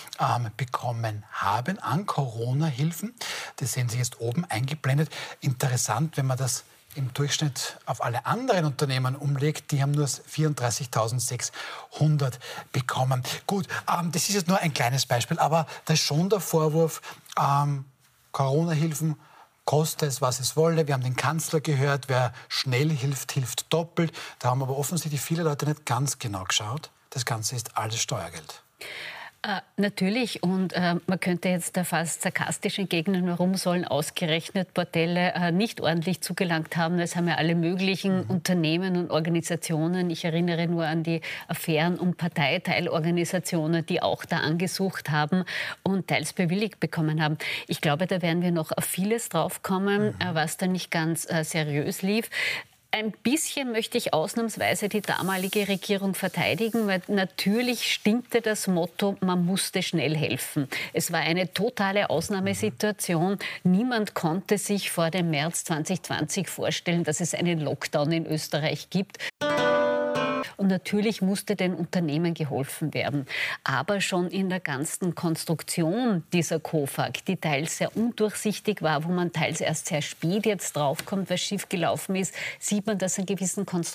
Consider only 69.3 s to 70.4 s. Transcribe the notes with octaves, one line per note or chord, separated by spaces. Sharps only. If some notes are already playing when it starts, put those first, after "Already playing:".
D4
E4
B3 D4
A3 C4